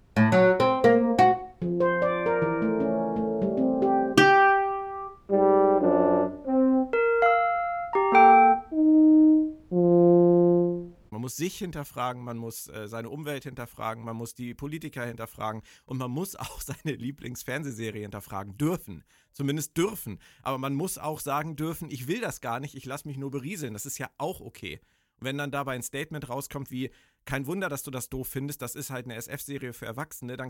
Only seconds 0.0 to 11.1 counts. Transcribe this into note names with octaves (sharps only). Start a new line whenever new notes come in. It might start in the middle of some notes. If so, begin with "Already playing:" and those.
A2
F#3
C4
A#3
F#4
F3
C5
D5
A#4
E3
A3
C#4
A3
G3
C4
G4
G4
G#2 G3
F#2 F3 D4
C4
A#4
F5 E6
G4 A#5
A#3 A4 G5
D#4
F3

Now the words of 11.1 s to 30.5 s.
Man muss sich hinterfragen, man muss äh, seine Umwelt hinterfragen, man muss die Politiker hinterfragen und man muss auch seine Lieblingsfernsehserie hinterfragen dürfen. Zumindest dürfen. Aber man muss auch sagen dürfen, ich will das gar nicht, ich lasse mich nur berieseln. Das ist ja auch okay. Wenn dann dabei ein Statement rauskommt wie, kein Wunder, dass du das doof findest, das ist halt eine SF-Serie für Erwachsene, dann